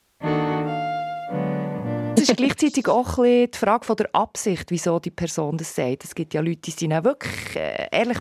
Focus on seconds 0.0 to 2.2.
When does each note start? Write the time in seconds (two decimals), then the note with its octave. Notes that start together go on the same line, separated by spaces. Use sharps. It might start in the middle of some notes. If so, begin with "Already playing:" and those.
0.20 D#3 A#3 D4 D#4 F#4 A4
0.64 F5
1.28 D3 F#3 G#3 B3 D4
1.81 A#2 D4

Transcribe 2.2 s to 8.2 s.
ist gleichzeitig auch ein bisschen die Frage von der Absicht, wieso die Person das sagt. Es gibt ja Leute, die sind auch wirklich äh, ehrlich